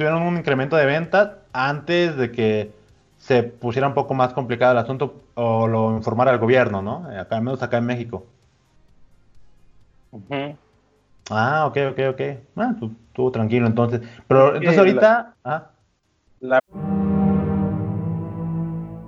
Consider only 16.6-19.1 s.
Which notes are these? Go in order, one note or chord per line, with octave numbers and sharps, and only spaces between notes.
E2 G2 D#3 E3 G3
A1 E3